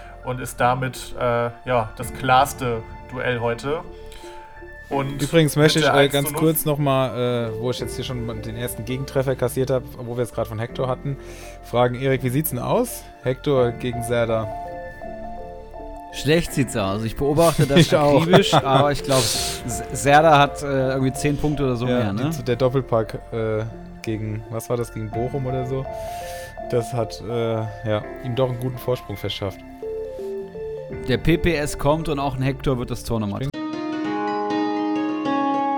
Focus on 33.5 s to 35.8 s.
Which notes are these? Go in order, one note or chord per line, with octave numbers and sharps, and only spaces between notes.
D#4
F4
F#4
G#3
B5
D#4
C6
C#5
F4
C#4
C#5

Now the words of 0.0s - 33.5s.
Und ist damit äh, ja, das klarste Duell heute. Und Übrigens möchte ich äh, ganz kurz nochmal, äh, wo ich jetzt hier schon den ersten Gegentreffer kassiert habe, wo wir es gerade von Hector hatten, fragen, Erik, wie sieht's denn aus? Hector gegen Serda. Schlecht sieht's aus. Ich beobachte das ich akribisch, aber ich glaube, Serda hat äh, irgendwie 10 Punkte oder so ja, mehr, ne? Die, der Doppelpack äh, gegen, was war das, gegen Bochum oder so, das hat äh, ja, ihm doch einen guten Vorsprung verschafft. Der PPS kommt und auch ein Hector wird das Tor nochmal treffen.